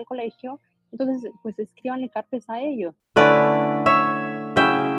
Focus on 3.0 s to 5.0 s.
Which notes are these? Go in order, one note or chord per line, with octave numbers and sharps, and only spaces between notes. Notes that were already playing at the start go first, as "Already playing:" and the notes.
D3 A3 C#4 E4 B4 D5
C#5 E5
C#3 F#3 C#4 E4 E5 G5